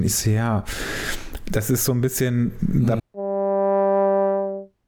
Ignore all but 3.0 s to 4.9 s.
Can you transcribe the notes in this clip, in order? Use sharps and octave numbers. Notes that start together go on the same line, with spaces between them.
G3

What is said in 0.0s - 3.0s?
Ich so, ja, das ist so ein bisschen, da Mhm.